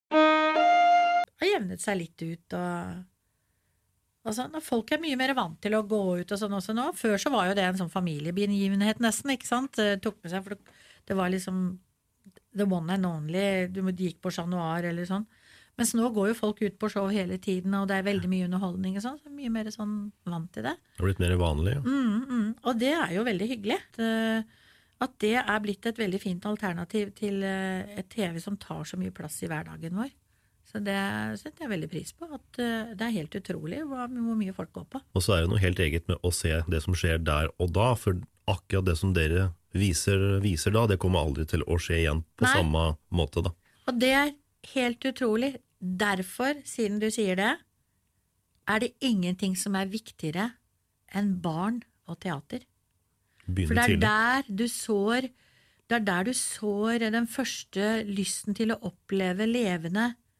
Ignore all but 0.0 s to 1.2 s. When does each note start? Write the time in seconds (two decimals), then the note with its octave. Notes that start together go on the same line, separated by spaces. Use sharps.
0.13 D#4
0.58 F5